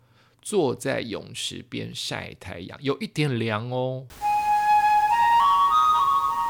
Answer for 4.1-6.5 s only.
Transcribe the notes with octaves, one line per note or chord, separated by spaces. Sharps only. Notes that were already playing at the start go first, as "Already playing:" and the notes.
G#5
A#5
C#6
D#6
A#5
C#6
A#5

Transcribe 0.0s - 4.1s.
坐在泳池边晒太阳，有一点凉哦。